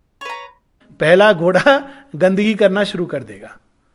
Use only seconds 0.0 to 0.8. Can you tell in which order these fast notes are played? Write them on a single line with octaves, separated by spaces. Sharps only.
C#5 B4 A#5